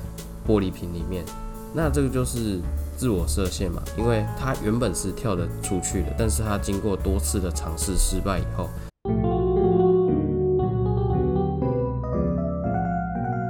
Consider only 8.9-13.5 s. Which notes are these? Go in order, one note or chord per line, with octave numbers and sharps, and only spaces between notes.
B1 A2 F3 A3 G4
F4
F#4
A2 F3 G#3 F#4 G4
F4
F#4
D#2 D3 G3 A#3 D#4
C2 A#2 F#3 F#4
G#4
G4
D#2 D3 F#3 B3 F#4
G4
C2 B2 G#3 C4 B4
D#5
D#2 C#3 F3 G#3 B3 D5
E5
B1 A2 F3 G#3 C4 F5
F#5
F5
B2 F#3 A#3 G5
F#5
F5